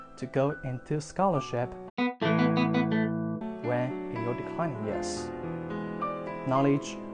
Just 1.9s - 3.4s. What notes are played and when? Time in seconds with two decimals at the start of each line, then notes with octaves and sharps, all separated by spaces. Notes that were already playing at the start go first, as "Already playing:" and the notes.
1.98 B3
2.22 A2 A3
2.25 E3
2.39 B3
2.57 B3
2.74 B3
2.92 A3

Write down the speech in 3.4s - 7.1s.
when in your declining years. Knowledge